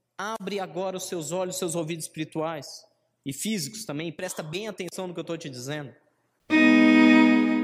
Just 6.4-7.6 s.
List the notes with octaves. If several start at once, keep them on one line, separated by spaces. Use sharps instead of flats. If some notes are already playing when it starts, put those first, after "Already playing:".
G#3 B3 D#4